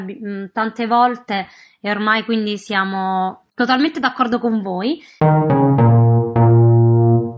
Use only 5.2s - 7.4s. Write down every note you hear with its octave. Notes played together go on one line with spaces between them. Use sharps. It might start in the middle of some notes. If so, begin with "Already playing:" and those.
D#3
C#3
A#2
A#2